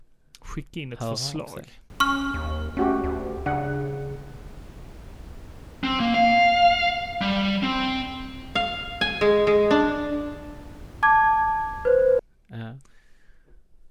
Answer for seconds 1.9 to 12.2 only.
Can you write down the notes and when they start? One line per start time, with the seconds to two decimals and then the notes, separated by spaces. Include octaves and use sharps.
2.00 C#4 C#6 F6
2.34 D#2
2.77 A3 C#4 F#4 G4
3.04 D2
3.46 C#3 D4 F#5
5.84 C4
6.00 A#3
6.14 F5
7.21 G3
7.63 C4
8.55 F5
9.01 G#5
9.21 G#3
9.47 G#3
9.71 D4
11.03 A5 D6 G#6
11.85 B4 C5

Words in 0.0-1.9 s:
skicka in ett Höra av förslag.